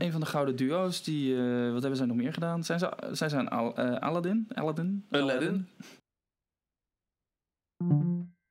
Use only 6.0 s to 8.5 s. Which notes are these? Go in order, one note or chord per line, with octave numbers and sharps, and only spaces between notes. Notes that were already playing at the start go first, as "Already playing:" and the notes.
F3
D3
F3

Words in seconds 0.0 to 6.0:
Een van de gouden duo's. Die, eh, wat hebben zij nog meer gedaan? Zijn ze, zij zijn Al, eh, Aladdin? Aladdin? Aladdin.